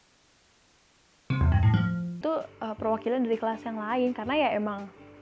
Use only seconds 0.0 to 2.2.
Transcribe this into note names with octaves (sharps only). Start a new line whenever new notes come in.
C3
E2
G2
A2
F3